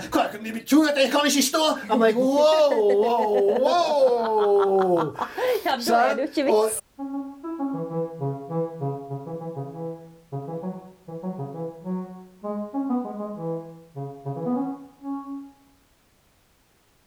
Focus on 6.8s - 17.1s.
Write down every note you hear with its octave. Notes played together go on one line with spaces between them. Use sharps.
C#4
C#4
E4
C#4
E3
E3
C#3
E3
C#3
C#3
E3
E3
C#3
E3
C#3
E3
F#3
E3
F#3
C#3
E3
F#3
G#3
C#4
B3
G#3
G#3
E3
C#3
C#3
E3
B3
C#4
C#4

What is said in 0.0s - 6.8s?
Hva, kan du tro at jeg kan ikke stå?' I'm like, wow, wow, wow. Ja, da er det jo ikke og, vits.